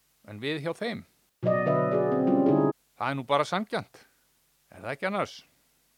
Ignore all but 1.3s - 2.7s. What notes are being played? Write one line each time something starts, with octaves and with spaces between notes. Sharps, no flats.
B2 F#3 F#4 D5 D#5
D3 D4 B4 D#5 E5
F#4 G#4 D5
C4
G3 C#4 F4
D3 D#4 E4 G#4